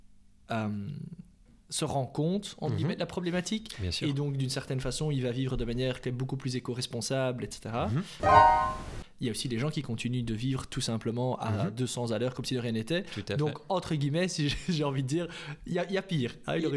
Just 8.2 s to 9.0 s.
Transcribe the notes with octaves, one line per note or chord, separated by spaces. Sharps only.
D#5 F#5 G5 A#5 C6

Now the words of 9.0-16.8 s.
il y a aussi des gens qui continuent de vivre tout simplement à 200 mhm. à l'heure comme si de rien n'était. Donc entre guillemets si j'ai envie de dire il y, a pire ah,